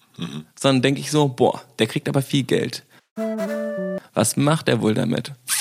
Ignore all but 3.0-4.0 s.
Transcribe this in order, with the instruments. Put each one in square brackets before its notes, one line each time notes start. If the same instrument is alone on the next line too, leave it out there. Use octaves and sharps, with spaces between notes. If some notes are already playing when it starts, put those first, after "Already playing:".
[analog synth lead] A3 [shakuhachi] E5
[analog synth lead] G3 [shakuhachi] E5
[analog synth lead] A3 [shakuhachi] D5
[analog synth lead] F#3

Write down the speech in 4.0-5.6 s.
Was macht er wohl damit?